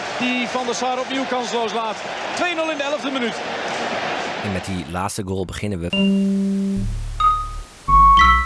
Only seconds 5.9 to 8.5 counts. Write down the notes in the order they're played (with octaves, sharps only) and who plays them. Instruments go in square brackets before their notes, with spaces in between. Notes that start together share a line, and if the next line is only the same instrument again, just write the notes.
[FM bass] G3 [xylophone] F7
[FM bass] D1
[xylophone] D#6
[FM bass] G1 [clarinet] C#6
[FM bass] B1 [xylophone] E6 B6 G7